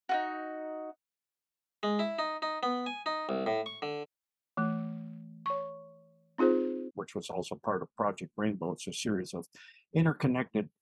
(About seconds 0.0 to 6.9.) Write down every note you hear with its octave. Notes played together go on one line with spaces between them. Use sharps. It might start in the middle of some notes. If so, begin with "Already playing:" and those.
D#4 F4 F#4
G#3
E4
D#4
D#4
B3
G#5
D#4
C2
A2
C#6
D3
E3 A3
C#5 C#6
C4 D#4 F4 G#4 C5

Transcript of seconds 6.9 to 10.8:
which was also part of Project Rainbow. It's a series of interconnected,